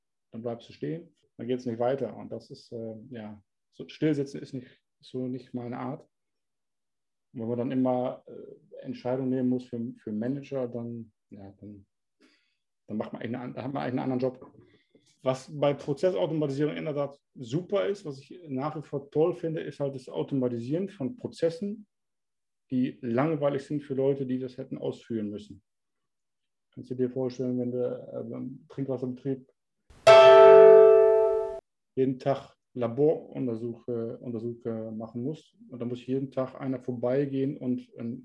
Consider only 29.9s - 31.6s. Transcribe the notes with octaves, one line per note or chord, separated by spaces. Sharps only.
G4 A4 E5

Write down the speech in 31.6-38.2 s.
jeden Tag Laboruntersuche Untersuche machen musst und dann muss jeden Tag einer vorbeigehen und einen,